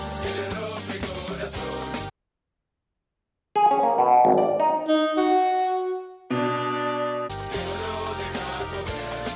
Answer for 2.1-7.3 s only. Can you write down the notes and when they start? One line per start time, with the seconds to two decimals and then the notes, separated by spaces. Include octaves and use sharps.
3.56 G#4
3.71 C#4
3.83 A#3
3.98 B2
4.25 G#1
4.38 D5
4.60 D#4
4.88 D#4
5.17 F#4
6.31 B2 D4 D5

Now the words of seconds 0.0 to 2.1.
Que le rompe el corazón,